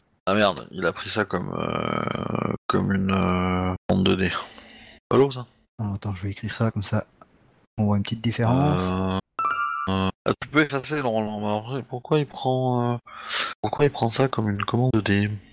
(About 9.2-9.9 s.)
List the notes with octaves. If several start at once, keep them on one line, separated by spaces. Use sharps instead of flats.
E6
D6
F6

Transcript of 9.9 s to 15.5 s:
Ah, Tu peux effacer normalement. mais pourquoi il prend euh, pourquoi il prend ça comme une commande 2D